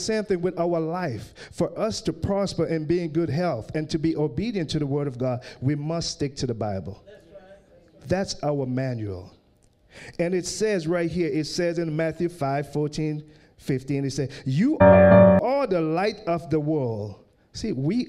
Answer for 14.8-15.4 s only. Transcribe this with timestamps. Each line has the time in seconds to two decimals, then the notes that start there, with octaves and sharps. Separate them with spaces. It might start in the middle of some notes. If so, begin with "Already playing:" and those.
Already playing: F#2 D5
14.92 D5
15.11 F#2 D5